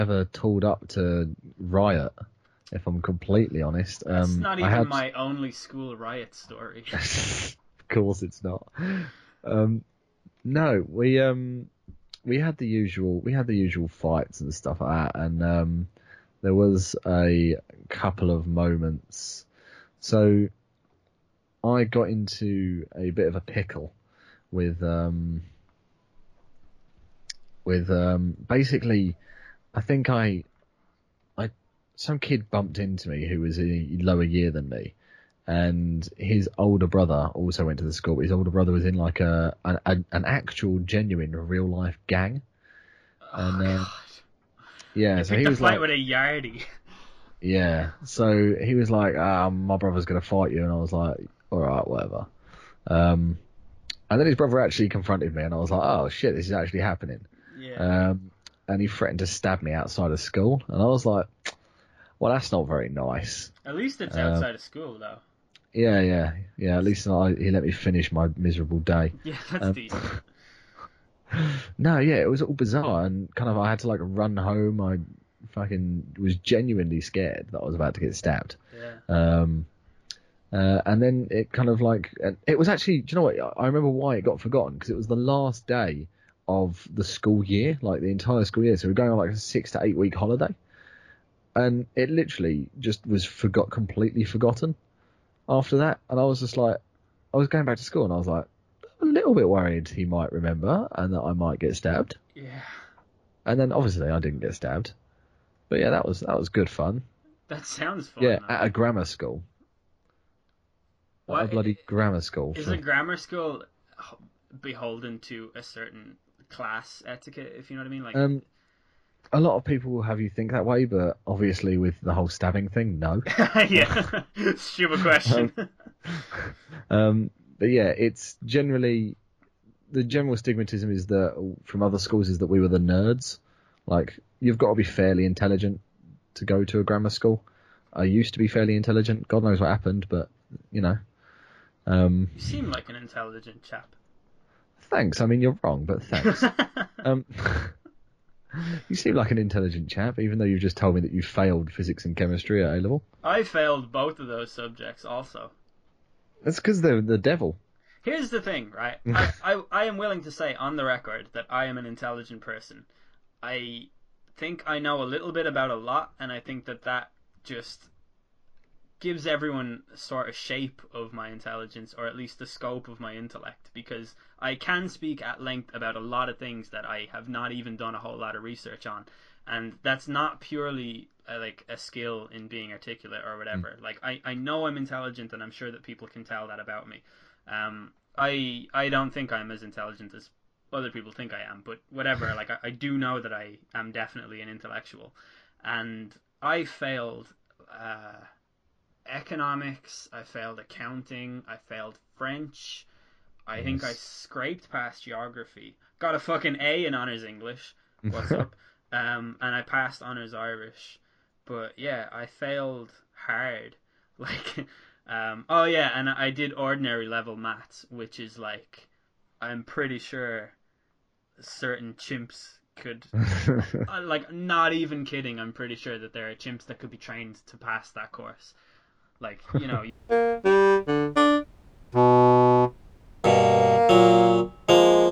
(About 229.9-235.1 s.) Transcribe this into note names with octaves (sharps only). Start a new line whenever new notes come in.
A#3
G3
D3
D4
B2
G2 B2 A#3
A#2 F#3
F3 G#3 A#3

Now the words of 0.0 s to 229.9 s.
ever tooled up to riot. If I'm completely honest, It's um, not I even had- my only school riot story. of course, it's not. Um, no, we um we had the usual we had the usual fights and stuff like that, and um, there was a couple of moments. So I got into a bit of a pickle with um with um basically I think I I some kid bumped into me who was a lower year than me and his older brother also went to the school but his older brother was in like a an, an, an actual genuine real life gang and uh, yeah so he was fight like with a yardie. yeah. So he was like, ah, my brother's going to fight you. And I was like, all right, whatever. Um, and then his brother actually confronted me and I was like, oh shit, this is actually happening. Yeah. Um, and he threatened to stab me outside of school. And I was like, well, that's not very nice. At least it's uh, outside of school, though. Yeah, yeah, yeah. At least I, he let me finish my miserable day. Yeah, that's um, decent. No, yeah, it was all bizarre and kind of I had to like run home. I fucking was genuinely scared that I was about to get stabbed. Yeah. Um, uh, and then it kind of like and it was actually. Do you know what? I remember why it got forgotten because it was the last day of the school year, like the entire school year. So we're going on like a six to eight week holiday, and it literally just was forgot completely forgotten after that. And I was just like, I was going back to school and I was like a little bit worried he might remember and that I might get stabbed. Yeah. And then obviously I didn't get stabbed. But yeah, that was that was good fun. That sounds fun. Yeah, though. at a grammar school. At a What- bloody grammar school. Is for- a grammar school beholden to a certain class etiquette, if you know what I mean? Like, Um, a lot of people will have you think that way, but obviously with the whole stabbing thing, no. yeah, stupid question. Um, but yeah, it's generally the general stigmatism is that from other schools is that we were the nerds. Like you've got to be fairly intelligent to go to a grammar school. I used to be fairly intelligent. God knows what happened, but you know. Um, you seem like an intelligent chap. Thanks. I mean, you're wrong, but thanks. um, you seem like an intelligent chap, even though you've just told me that you failed physics and chemistry at A level. I failed both of those subjects also. That's because they're the devil. Here's the thing, right? I, I I am willing to say on the record that I am an intelligent person. I think I know a little bit about a lot, and I think that that just gives everyone sort of shape of my intelligence, or at least the scope of my intellect, because I can speak at length about a lot of things that I have not even done a whole lot of research on, and that's not purely uh, like a skill in being articulate or whatever. Like I, I know I'm intelligent, and I'm sure that people can tell that about me. Um, I I don't think I'm as intelligent as other people think I am, but whatever. like I, I do know that I am definitely an intellectual, and I failed uh, economics. I failed accounting. I failed French. I think I scraped past geography. Got a fucking A in honors English. What's up? Um, and I passed honors Irish. But yeah, I failed hard. Like, um, oh yeah, and I did ordinary level maths, which is like, I'm pretty sure certain chimps could uh, like not even kidding i'm pretty sure that there are chimps that could be trained to pass that course like you know